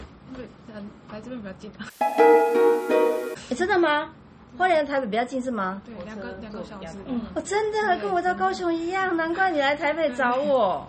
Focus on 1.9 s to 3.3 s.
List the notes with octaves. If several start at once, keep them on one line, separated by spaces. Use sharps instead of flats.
E5 G#5
D#4 A#4 E5 G#5
D#4 F#4 A#4
D#4 F#4 A#4 B4 D#5